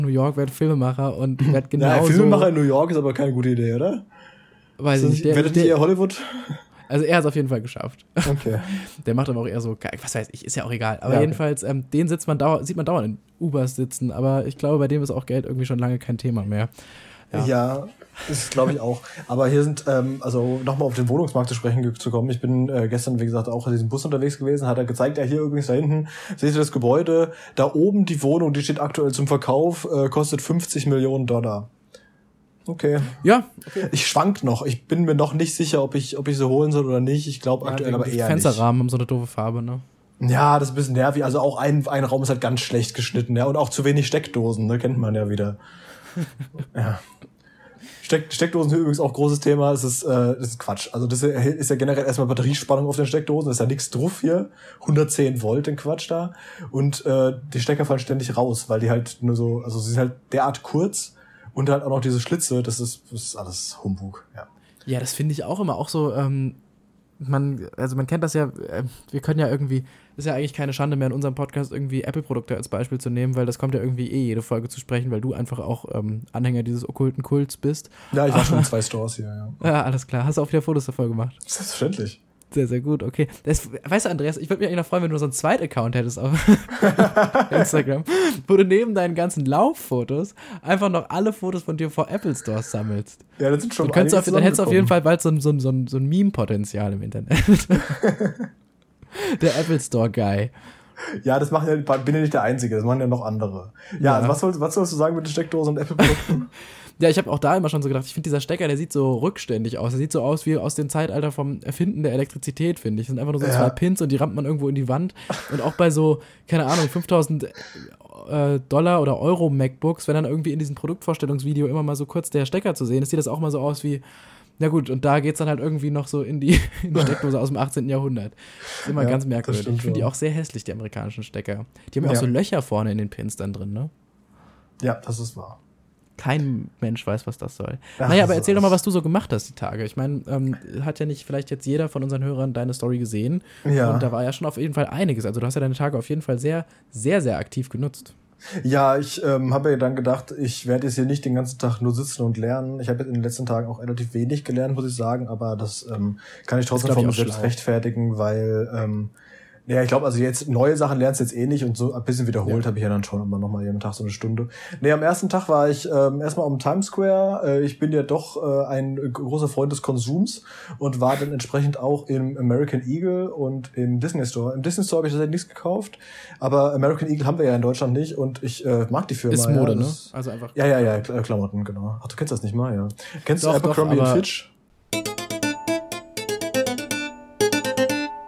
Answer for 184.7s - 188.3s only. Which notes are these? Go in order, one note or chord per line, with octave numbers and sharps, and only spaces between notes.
E4
G#4
F4
E4
D4
E4
F4
A4
G#4
E4
C4
B3
D4
D4
G#4
D4
C4
C4
D4